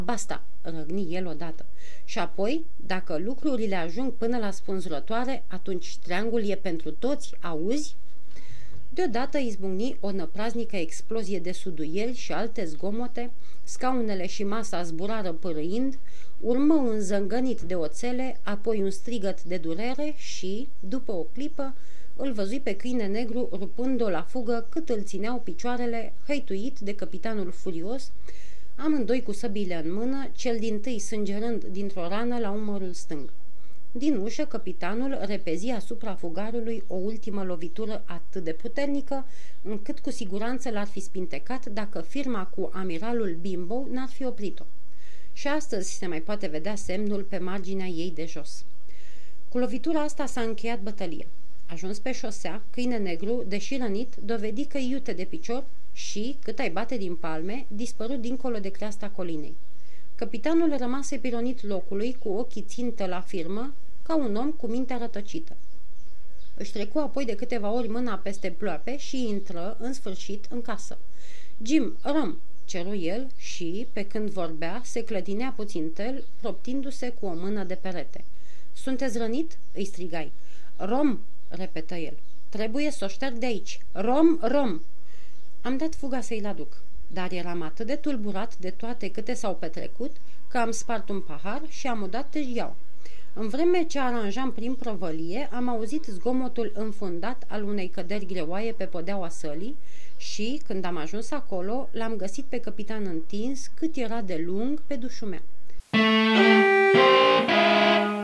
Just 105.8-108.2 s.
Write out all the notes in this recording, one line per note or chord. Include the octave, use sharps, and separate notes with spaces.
A3
G4
A#3 C5
G#3 E4 F4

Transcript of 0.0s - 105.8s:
basta, răgni el odată. Și apoi, dacă lucrurile ajung până la spânzurătoare, atunci treangul e pentru toți, auzi? Deodată izbucni o năpraznică explozie de suduieli și alte zgomote, scaunele și masa zburară părâind, urmă un zângănit de oțele, apoi un strigăt de durere și, după o clipă, îl văzui pe câine negru rupând-o la fugă cât îl țineau picioarele, hăituit de capitanul furios, amândoi cu săbile în mână, cel din tâi sângerând dintr-o rană la umărul stâng. Din ușă, capitanul repezi asupra fugarului o ultimă lovitură atât de puternică, încât cu siguranță l-ar fi spintecat dacă firma cu amiralul Bimbo n-ar fi oprit-o. Și astăzi se mai poate vedea semnul pe marginea ei de jos. Cu lovitura asta s-a încheiat bătălia. Ajuns pe șosea, câine negru, deși rănit, dovedi că iute de picior și, cât ai bate din palme, dispărut dincolo de creasta colinei. Capitanul rămase pironit locului cu ochii țintă la firmă, ca un om cu mintea rătăcită. Își trecu apoi de câteva ori mâna peste ploape și intră, în sfârșit, în casă. Jim, rom, ceru el și, pe când vorbea, se clătinea puțin tel, proptindu-se cu o mână de perete. Sunteți rănit?" îi strigai. Rom!" Repetă el. Trebuie să o șterg de aici. Rom, rom!" Am dat fuga să-i-l aduc, dar eram atât de tulburat de toate câte s-au petrecut, că am spart un pahar și am udat târgiau. În vreme ce aranjam prin prăvălie, am auzit zgomotul înfundat al unei căderi greoaie pe podeaua sălii și, când am ajuns acolo, l-am găsit pe capitan întins cât era de lung pe dușumea.